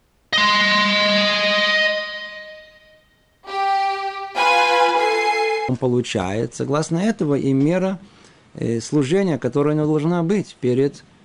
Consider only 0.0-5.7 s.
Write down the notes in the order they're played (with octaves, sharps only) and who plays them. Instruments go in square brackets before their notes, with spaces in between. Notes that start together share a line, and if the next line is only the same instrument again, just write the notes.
[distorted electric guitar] D#5 C6
[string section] G4
F4 B4 G#5
A4 G#5 C7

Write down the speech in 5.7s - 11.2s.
он получает, согласно этого и мера э, служения, которое у него должна быть перед